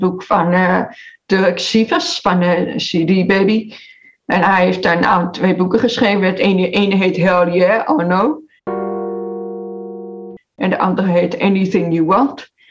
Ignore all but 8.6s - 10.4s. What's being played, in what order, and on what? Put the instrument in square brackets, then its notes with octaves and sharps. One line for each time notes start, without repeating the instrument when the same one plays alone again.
[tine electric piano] G3 F4 F#4 A#4